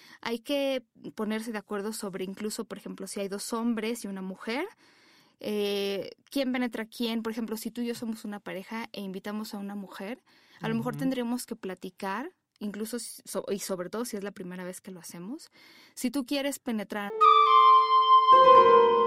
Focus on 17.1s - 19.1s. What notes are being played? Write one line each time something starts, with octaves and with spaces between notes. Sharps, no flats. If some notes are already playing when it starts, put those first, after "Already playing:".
Already playing: A4
D#6
D6
C6
C5
B4
A#4
B4